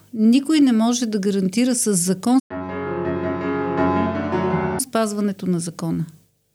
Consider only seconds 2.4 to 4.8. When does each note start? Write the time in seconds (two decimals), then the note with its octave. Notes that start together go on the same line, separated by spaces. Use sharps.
2.50 F#2
2.69 C#3
2.86 F3
3.05 F#2
3.23 F#2
3.41 C#3
3.60 F3
3.77 F#2
3.96 A3
4.15 D3
4.32 F#3
4.50 D#2